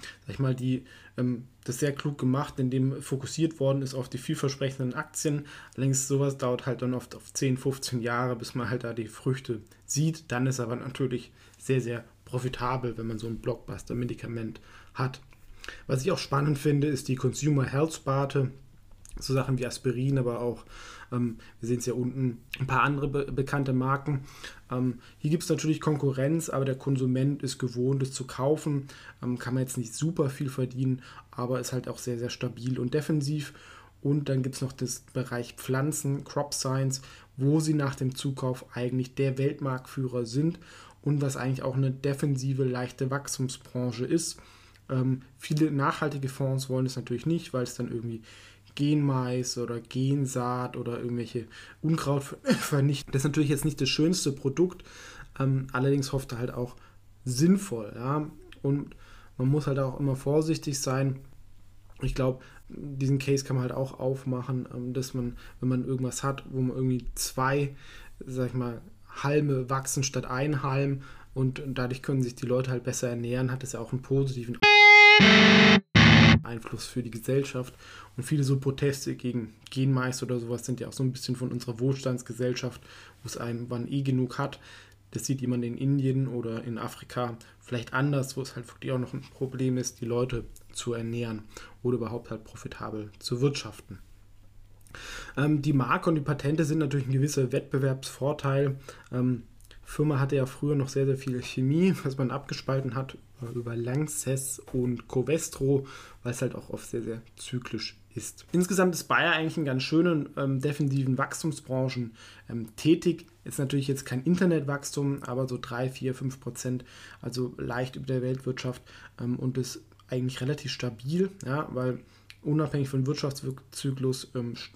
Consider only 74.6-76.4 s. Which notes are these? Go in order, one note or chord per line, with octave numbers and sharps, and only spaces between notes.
G#4
G3 A3
D#2 A2